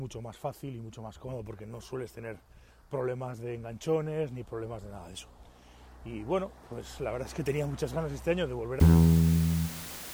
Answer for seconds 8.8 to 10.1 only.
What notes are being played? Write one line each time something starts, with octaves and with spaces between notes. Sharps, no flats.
E2